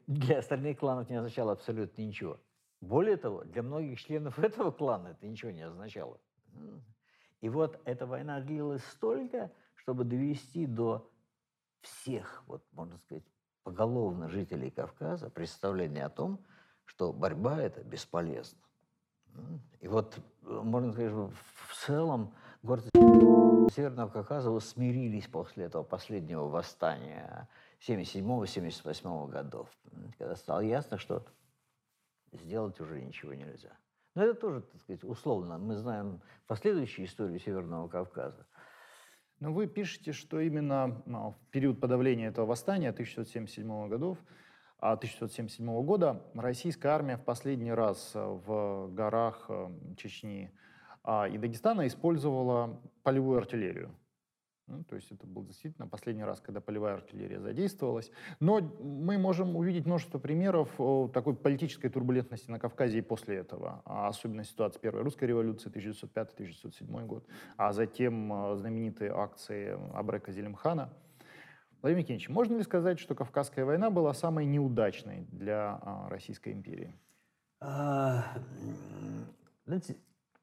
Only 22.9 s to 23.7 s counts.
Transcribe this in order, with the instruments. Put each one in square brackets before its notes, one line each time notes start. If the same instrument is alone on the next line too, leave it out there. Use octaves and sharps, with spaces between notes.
[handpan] F4
A#3
A3
E4
A4